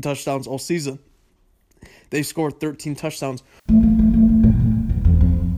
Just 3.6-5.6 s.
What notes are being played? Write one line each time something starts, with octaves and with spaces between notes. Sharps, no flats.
A3
A#3
A3
A3
D3
A#2
A#2
E2
F2
F2